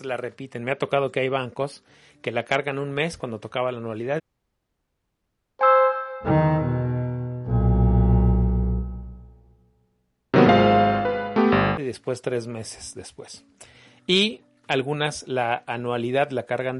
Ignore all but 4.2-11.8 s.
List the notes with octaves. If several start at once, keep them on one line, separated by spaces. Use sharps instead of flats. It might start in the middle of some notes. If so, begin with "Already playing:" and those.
C5 G#5 E6
E2 D#3
B2
B1 A#2
C3 D#3 F#3 A#3 B3
G#1 G#3 F4 C5 F5
B4
A3 B3 G4
G1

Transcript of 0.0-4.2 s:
la repiten. Me ha tocado que hay bancos que la cargan un mes cuando tocaba la anualidad